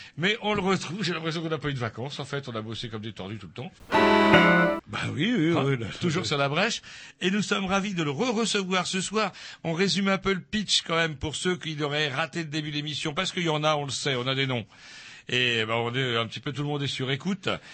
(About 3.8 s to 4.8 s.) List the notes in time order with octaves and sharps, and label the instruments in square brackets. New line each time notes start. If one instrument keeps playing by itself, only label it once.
[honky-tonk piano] G2 A5 [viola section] F#3 G#3 [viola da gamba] E4
[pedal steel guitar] F3 F#5 [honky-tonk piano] D4 E6 F7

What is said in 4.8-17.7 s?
Bah oui, oui, Hein, oui. là, toujours sur la brèche. Et nous sommes ravis de le re-recevoir ce soir. On résume un peu le pitch quand même pour ceux qui auraient raté le début de l'émission, parce qu'il y en a, on le sait, on a des noms. Et ben, on est un petit peu tout le monde est sur écoute.